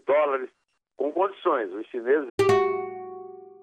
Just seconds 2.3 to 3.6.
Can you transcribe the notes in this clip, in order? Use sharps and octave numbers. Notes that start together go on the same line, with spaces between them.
G4
F#4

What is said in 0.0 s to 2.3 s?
dólares com condições. Os chineses